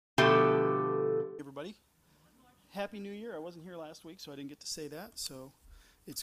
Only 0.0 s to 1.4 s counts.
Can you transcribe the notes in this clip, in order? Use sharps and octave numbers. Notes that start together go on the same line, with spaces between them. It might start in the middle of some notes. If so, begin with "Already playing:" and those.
B2 D3 F3 A3 G4 A4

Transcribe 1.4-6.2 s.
everybody. Happy New Year. I wasn't here last week, so I didn't get to say that. So it's